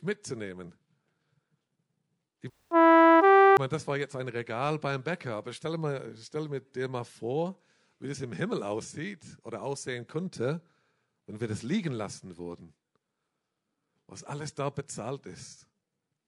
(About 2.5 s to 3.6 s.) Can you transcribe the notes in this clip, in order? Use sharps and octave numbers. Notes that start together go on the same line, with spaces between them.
E4
G4